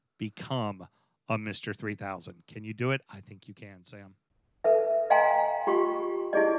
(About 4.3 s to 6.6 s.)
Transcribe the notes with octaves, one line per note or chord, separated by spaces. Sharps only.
A4 B4 E5
D#5 F5 G5 G#5 A#5 C6
F4 G4 C6 C#6
E4 G4 G#4 D5 D#5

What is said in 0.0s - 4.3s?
become a Mister Three Thousand? Can you do it? I think you can, Sam.